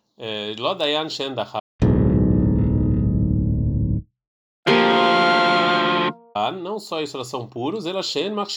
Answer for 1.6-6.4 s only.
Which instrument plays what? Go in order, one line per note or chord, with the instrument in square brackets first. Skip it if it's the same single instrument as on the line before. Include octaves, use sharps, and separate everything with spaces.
[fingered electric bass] D1 B1 G#2
[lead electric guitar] D2 F3 [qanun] A#3 G4 C6 [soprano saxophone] F5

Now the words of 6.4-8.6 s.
não só isso elas são puros, elas Shen